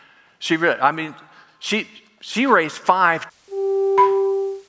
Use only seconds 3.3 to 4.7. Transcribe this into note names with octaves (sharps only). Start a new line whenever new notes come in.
G4
B5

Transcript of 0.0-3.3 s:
she really, I mean, she, she raised five